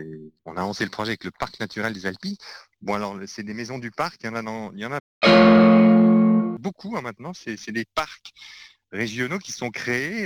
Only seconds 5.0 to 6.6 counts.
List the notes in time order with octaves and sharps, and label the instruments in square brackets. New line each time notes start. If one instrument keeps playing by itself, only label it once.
[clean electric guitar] F3 A3 F4 A#4 C#5 D#5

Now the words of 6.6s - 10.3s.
beaucoup hein, maintenant, c'est des parcs régionaux qui sont créés.